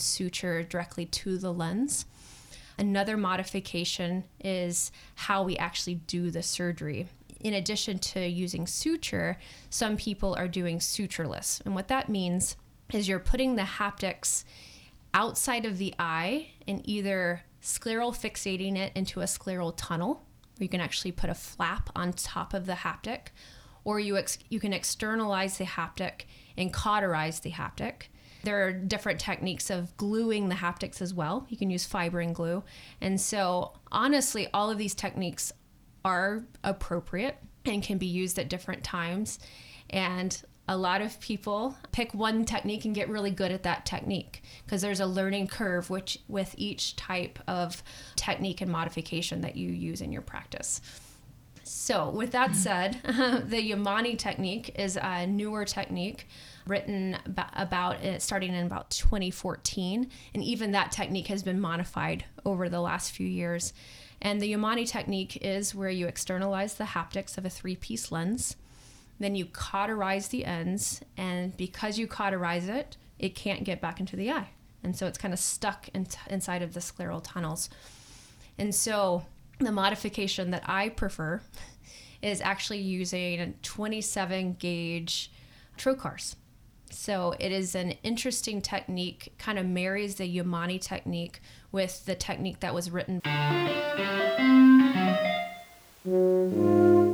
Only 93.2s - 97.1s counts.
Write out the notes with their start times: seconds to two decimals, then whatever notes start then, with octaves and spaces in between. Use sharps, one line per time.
93.26 D3
93.50 F4
93.68 D4
93.98 G3
94.20 E5
94.38 C4
94.80 C#4
94.95 F#3
95.07 D#5
95.25 F5
96.06 F#3
96.52 G#2 F4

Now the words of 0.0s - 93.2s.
suture directly to the lens. Another modification is how we actually do the surgery. In addition to using suture, some people are doing sutureless. And what that means is you're putting the haptics outside of the eye and either scleral fixating it into a scleral tunnel where you can actually put a flap on top of the haptic or you ex- you can externalize the haptic and cauterize the haptic. There are different techniques of gluing the haptics as well. You can use fibrin glue. And so honestly all of these techniques are appropriate and can be used at different times. And a lot of people pick one technique and get really good at that technique because there's a learning curve which with each type of technique and modification that you use in your practice. So, with that said, the Yamane technique is a newer technique written about it starting in about 2014 and even that technique has been modified over the last few years. And the Yamane technique is where you externalize the haptics of a three-piece lens then you cauterize the ends and because you cauterize it it can't get back into the eye. And so it's kind of stuck in inside of the scleral tunnels. And so the modification that I prefer is actually using 27 gauge trocars. So it is an interesting technique, kind of marries the Yamane technique with the technique that was written